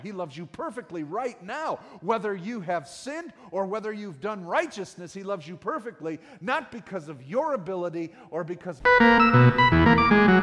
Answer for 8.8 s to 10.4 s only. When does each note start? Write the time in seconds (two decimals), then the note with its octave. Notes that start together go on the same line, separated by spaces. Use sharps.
8.85 B4
9.00 A#3
9.20 E6
9.33 B2
9.58 B5
9.72 E2
9.86 A#3
9.98 D6
10.11 G#3
10.28 F#3